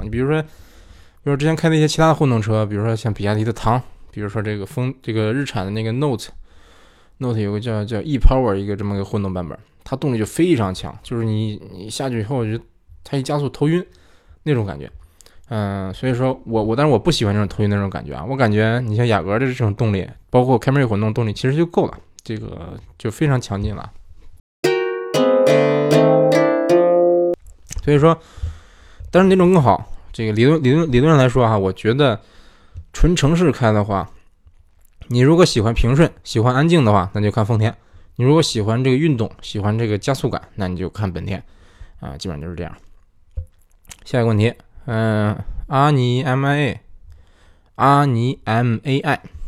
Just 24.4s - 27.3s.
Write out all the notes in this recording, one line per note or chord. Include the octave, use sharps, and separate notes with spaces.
F#4 A#4 G5
G#3 B3 C4
D3 A3 B3
D#3 A3 C4
D4 E4
F3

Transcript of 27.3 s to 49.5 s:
所以说，但是哪种更好？这个理论理论理论上来说哈，我觉得纯城市开的话，你如果喜欢平顺、喜欢安静的话，那就看丰田；你如果喜欢这个运动、喜欢这个加速感，那你就看本田。啊，基本上就是这样。下一个问题，嗯，阿尼 M I A，阿尼 M A I，